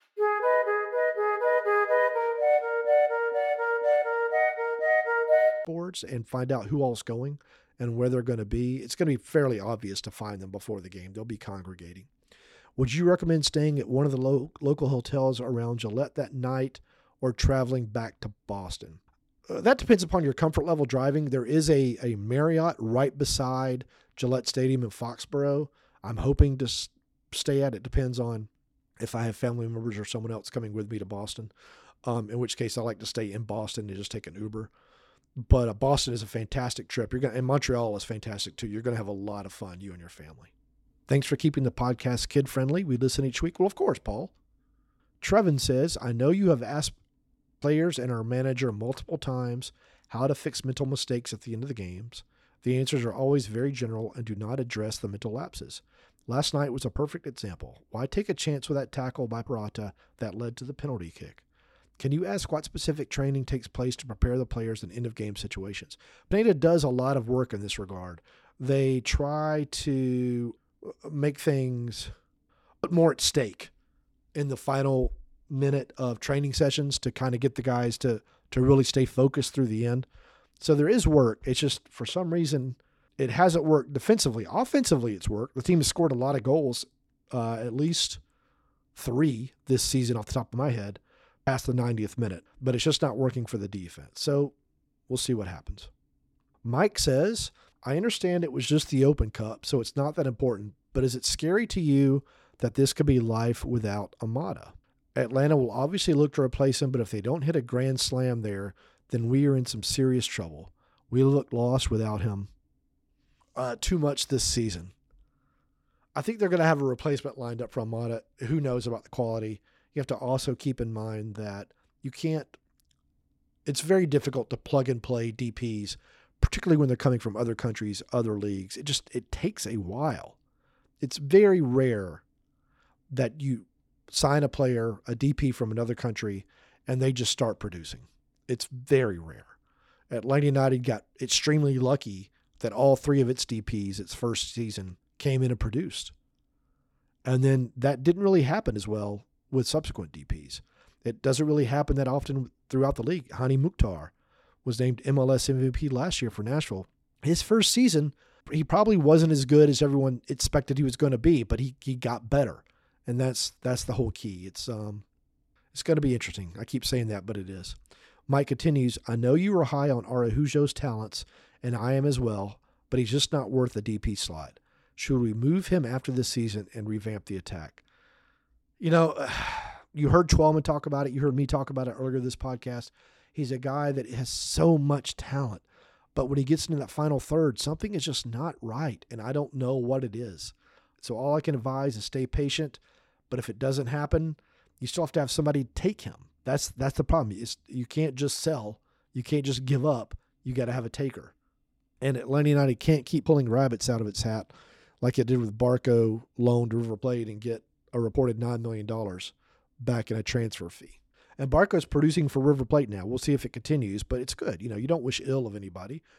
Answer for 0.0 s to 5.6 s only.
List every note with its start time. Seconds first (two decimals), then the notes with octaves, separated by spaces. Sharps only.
0.17 G#4
0.41 B4 D#5
0.65 G#4
0.90 B4 D#5
1.14 G#4
1.39 B4 D#5
1.63 G#4
1.87 B4 D#5
2.12 A#4
2.36 D5 F#5
2.61 A#4
2.85 D5 F#5
3.09 A#4
3.33 D5 F#5
3.57 A#4
3.81 D5 F#5
4.06 A#4
4.30 D#5 F#5
4.55 A#4
4.79 D#5 F#5
5.04 A#4
5.28 D#5 F#5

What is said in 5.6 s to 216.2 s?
boards and find out who all's going and where they're going to be. It's going to be fairly obvious to find them before the game. They'll be congregating. Would you recommend staying at one of the lo- local hotels around Gillette that night or traveling back to Boston? Uh, that depends upon your comfort level driving. There is a, a Marriott right beside Gillette Stadium in Foxborough. I'm hoping to s- stay at. It depends on if I have family members or someone else coming with me to Boston. Um, in which case, I like to stay in Boston and just take an Uber. But uh, Boston is a fantastic trip. You're going and Montreal is fantastic too. You're going to have a lot of fun, you and your family. Thanks for keeping the podcast kid friendly. We listen each week. Well, of course, Paul. Trevin says, I know you have asked players and our manager multiple times how to fix mental mistakes at the end of the games. The answers are always very general and do not address the mental lapses. Last night was a perfect example. Why take a chance with that tackle by Purata that led to the penalty kick? Can you ask what specific training takes place to prepare the players in end of game situations? Pineda does a lot of work in this regard. They try to make things put more at stake in the final minute of training sessions to kind of get the guys to to really stay focused through the end. So there is work. It's just for some reason it hasn't worked defensively. Offensively, it's worked. The team has scored a lot of goals, uh, at least three this season off the top of my head past the 90th minute, but it's just not working for the defense. So we'll see what happens. Mike says, I understand it was just the Open Cup, so it's not that important, but is it scary to you that this could be life without Almada? Atlanta will obviously look to replace him, but if they don't hit a grand slam there, then we are in some serious trouble. We look lost without him uh, too much this season. I think they're going to have a replacement lined up for Almada. Who knows about the quality? You have to also keep in mind that you can't, it's very difficult to plug and play DPs, particularly when they're coming from other countries, other leagues. It just, it takes a while. It's very rare that you sign a player, a DP from another country, and they just start producing. It's very rare. Atlanta United got extremely lucky that all three of its DPs its first season came in and produced. And then that didn't really happen as well with subsequent DPs. It doesn't really happen that often throughout the league. Hany Mukhtar was named MLS MVP last year for Nashville. His first season, he probably wasn't as good as everyone expected he was going to be, but he, he got better. And that's that's the whole key. It's um it's going to be interesting. I keep saying that, but it is. Mike continues, I know you were high on Araujo's talents, and I am as well, but he's just not worth a DP slot. Should we move him after this season and revamp the attack? You know, you heard Twellman talk about it. You heard me talk about it earlier this podcast. He's a guy that has so much talent, but when he gets into that final third, something is just not right, and I don't know what it is. So all I can advise is stay patient. But if it doesn't happen, you still have to have somebody take him. That's that's the problem. It's, you can't just sell. You can't just give up. You got to have a taker. And Atlanta United can't keep pulling rabbits out of its hat like it did with Barco loaned River Plate and get a reported $9 million back in a transfer fee. And Barco's producing for River Plate now. We'll see if it continues, but it's good. You know, you don't wish ill of anybody.